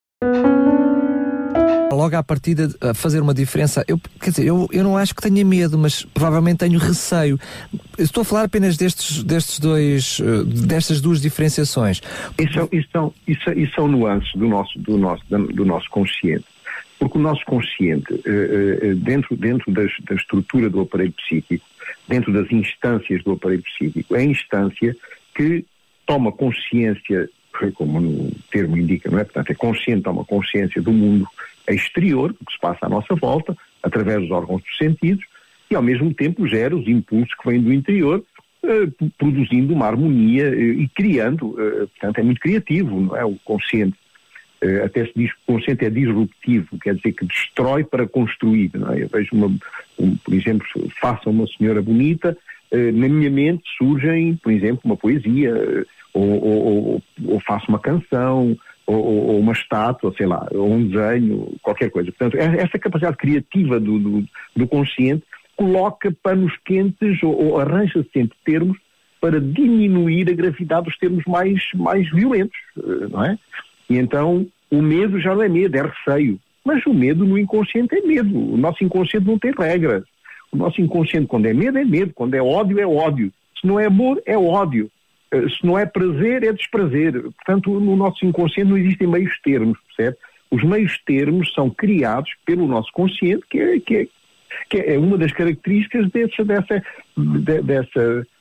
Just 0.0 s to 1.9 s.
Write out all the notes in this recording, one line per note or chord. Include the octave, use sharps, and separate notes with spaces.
B3
C#4
D4
E4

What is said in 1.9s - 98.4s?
logo à partida fazer uma diferença. Eu, quer dizer, eu, eu não acho que tenha medo, mas provavelmente tenho receio. estou a falar apenas destes, destes dois, destas duas diferenciações. Isso, isso, são, isso, isso são nuances do nosso, do nosso, do nosso consciente. Porque o nosso consciente, eh, eh, dentro, dentro das, da estrutura do aparelho psíquico, dentro das instâncias do aparelho psíquico, é a instância que toma consciência, como o termo indica, não é? Portanto, é consciente, toma consciência do mundo exterior, do que se passa à nossa volta, através dos órgãos dos sentidos, e ao mesmo tempo gera os impulsos que vêm do interior, eh, produzindo uma harmonia e criando, portanto, é muito criativo, não é? O consciente. Eh, até se diz que o consciente é disruptivo, quer dizer que destrói para construir. Não é? Eu vejo, uma, um, por exemplo, faça uma senhora bonita, eh, na minha mente surgem, por exemplo, uma poesia, eh, ou, ou, ou, faço uma canção, ou, ou, uma estátua, sei lá, ou um desenho, qualquer coisa. Portanto, essa capacidade criativa do, do, do consciente coloca panos quentes ou, ou arranja sempre termos para diminuir a gravidade dos termos mais, mais violentos, não é? E então o medo já não é medo, é receio. Mas o medo no inconsciente é medo. O nosso inconsciente não tem regras. O nosso inconsciente, quando é medo, é medo. Quando é ódio, é ódio. Se não é amor, é ódio. Eh, se não é prazer, é desprazer. Portanto, no nosso inconsciente não existem meios termos? Os meios termos são criados pelo nosso consciente, que é, que é, que é uma das características dessa, dessa, dessa,